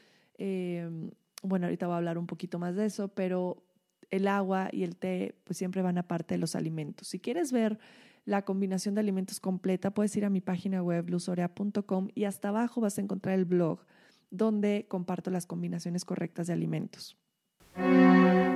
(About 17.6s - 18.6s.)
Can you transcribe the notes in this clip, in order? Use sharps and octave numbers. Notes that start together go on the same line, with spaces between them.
F#3 C4 F#4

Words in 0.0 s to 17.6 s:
Eh, bueno, ahorita voy a hablar un poquito más de eso, pero el agua y el té pues siempre van aparte de los alimentos. Si quieres ver la combinación de alimentos completa, puedes ir a mi página web luzorea.com y hasta abajo vas a encontrar el blog donde comparto las combinaciones correctas de alimentos.